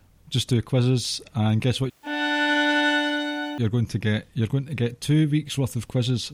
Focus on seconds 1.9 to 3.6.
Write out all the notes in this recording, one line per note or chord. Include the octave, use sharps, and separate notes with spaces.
D4 F#5